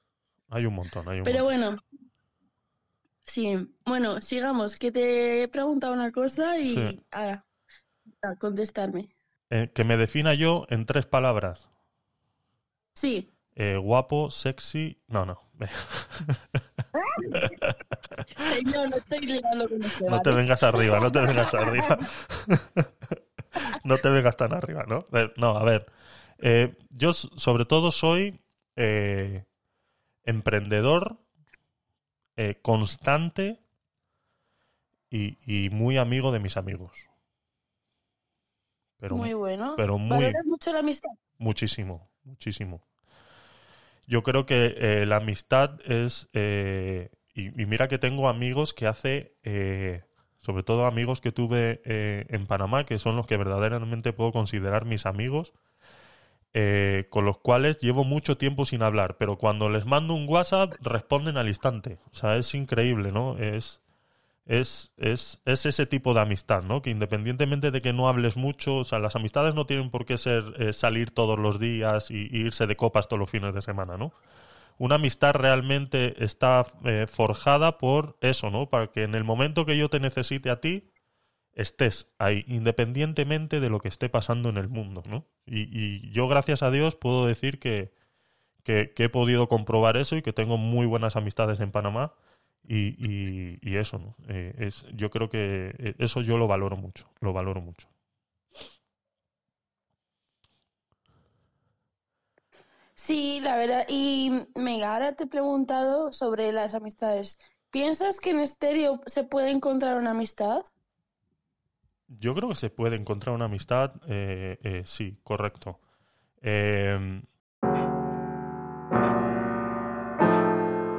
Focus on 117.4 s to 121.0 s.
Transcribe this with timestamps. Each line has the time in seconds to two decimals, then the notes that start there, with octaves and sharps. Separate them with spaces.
117.63 D#2 C#3 F#3
118.91 C2 A#2 F#3
120.19 A2 F3 A3 D#4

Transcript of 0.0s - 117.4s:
Hay un montón, hay un Pero montón. bueno. Sí, bueno, sigamos, que te he preguntado una cosa y Sí. ahora, a contestarme. Eh, que me defina yo en tres palabras. Sí, Eh, guapo, sexy. No, no. no, no estoy ligando con este, No te vengas arriba, no te vengas arriba. no te vengas tan arriba, ¿no? Eh, No, a ver. Eh, yo sobre todo soy eh, emprendedor, eh, constante y, y muy amigo de mis amigos. Pero muy bueno. pero muy- ¿Valoras mucho la amistad? Muchísimo, muchísimo. Yo creo que eh, la amistad es... eh, y, y mira que tengo amigos que hace... eh, sobre todo amigos que tuve eh, en Panamá, que son los que verdaderamente puedo considerar mis amigos, eh, con los cuales llevo mucho tiempo sin hablar, pero cuando les mando un WhatsApp responden al instante. O sea, es increíble, ¿no? Es, es, es, es ese tipo de amistad, ¿no? Que independientemente de que no hables mucho, o sea, las amistades no tienen por qué ser eh, salir todos los días y, irse de copas todos los fines de semana, ¿no? Una amistad realmente está eh, forjada por eso, ¿no? Para que en el momento que yo te necesite a ti, estés ahí, independientemente de lo que esté pasando en el mundo, ¿no? Y, yo, gracias a Dios, puedo decir que, que, he podido comprobar eso y que tengo muy buenas amistades en Panamá. Y, y- eso, ¿no? Eh, es, yo creo que eh, eso yo lo valoro mucho, lo valoro mucho. Sí, la verdad. Y venga, ahora te he preguntado sobre las amistades. ¿Piensas que en estéreo se puede encontrar una amistad? Yo creo que se puede encontrar una amistad, eh, eh, sí, correcto. Eh,